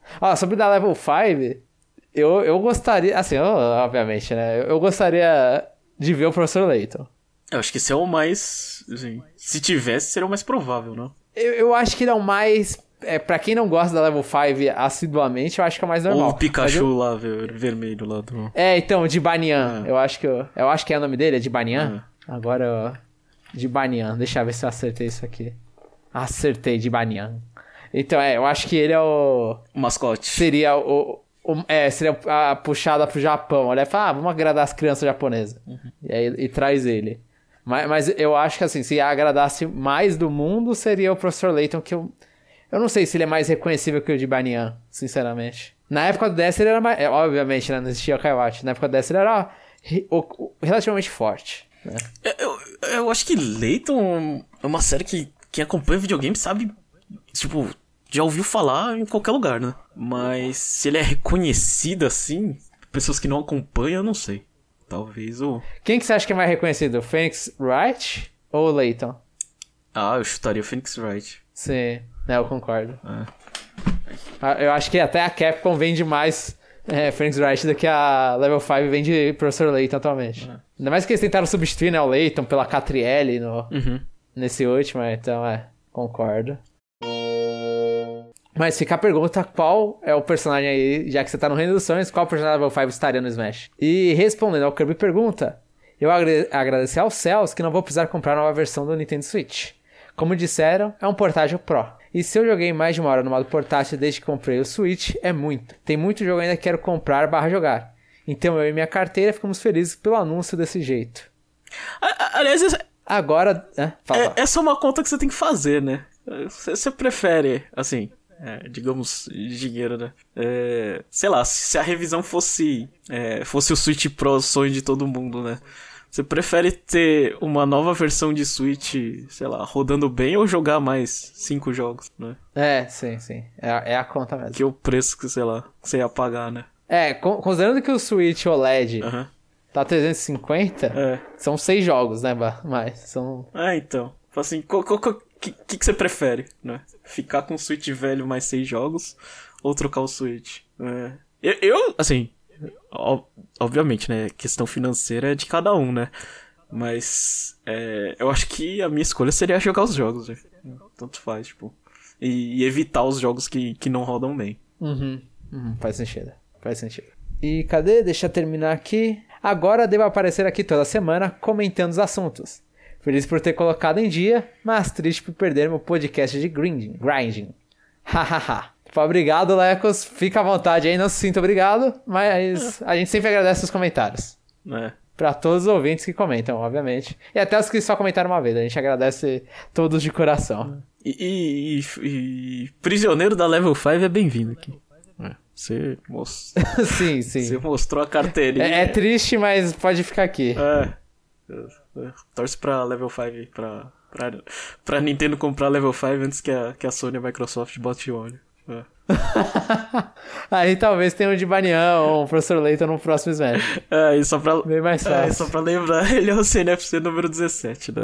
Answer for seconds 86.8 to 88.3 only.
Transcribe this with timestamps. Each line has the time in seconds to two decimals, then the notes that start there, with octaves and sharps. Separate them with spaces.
87.03 A#2 A#4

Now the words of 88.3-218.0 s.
Mas fica a pergunta: qual é o personagem aí, já que você tá no Reino dos Sonhos, qual personagem da Level 5 estaria no Smash? E respondendo ao Kirby pergunta, eu agra agradecer aos céus que não vou precisar comprar a nova versão do Nintendo Switch. Como disseram, é um portátil Pro. E se eu joguei mais de uma hora no modo portátil desde que comprei o Switch, é muito. Tem muito jogo ainda que quero comprar barra jogar. Então eu e minha carteira ficamos felizes pelo anúncio desse jeito. Aliás, agora. É, é, essa é uma conta que você tem que fazer, né? Você prefere, assim, é, digamos, dinheiro, né? É, sei lá, se a revisão fosse, é, fosse o Switch Pro, sonho de todo mundo, né? Você prefere ter uma nova versão de Switch, sei lá, rodando bem ou jogar mais cinco jogos, né? É, sim, sim. É, é a conta mesmo. Que o preço que, sei lá, você ia pagar, né? É, considerando que o Switch OLED uhum. tá 350, é. são seis jogos, né, Mas são. É, então. Assim, o que, que, que você prefere, né? Ficar com o Switch velho mais seis jogos ou trocar o Switch? É. Eu, eu, assim, obviamente, né? Questão financeira é de cada um, né? Mas é, eu acho que a minha escolha seria jogar os jogos, né? Tanto faz, tipo. E, e, evitar os jogos que, que não rodam bem. Uhum, uhum, faz sentido. Faz sentido. E cadê? Deixa eu terminar aqui. Agora devo aparecer aqui toda semana comentando os assuntos. Feliz por ter colocado em dia, mas triste por perder meu podcast de grinding. Grinding. Hahaha. Obrigado, Lecos. Fica à vontade aí, não se sinta obrigado, mas a gente sempre agradece os comentários. É. Pra todos os ouvintes que comentam, obviamente. E até os que só comentaram uma vez, a gente agradece todos de coração. E, e, e prisioneiro da Level 5 é bem-vindo aqui. É. Você, mostrou. sim, sim. Você mostrou a carteirinha. É, é, triste, mas pode ficar aqui. É. Torce pra Level 5 pra, pra, pra Nintendo comprar Level 5 antes que a, que a Sony e a Microsoft bote o olho. É. Aí talvez tenha um de Banião ou um professor Leito no próximo Smash. É, e só pra, Bem mais fácil. É, só pra lembrar, ele é o CNFC número 17, né?